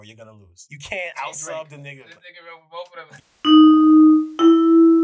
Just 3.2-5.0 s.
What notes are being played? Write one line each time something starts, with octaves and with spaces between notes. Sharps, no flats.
D#4
E4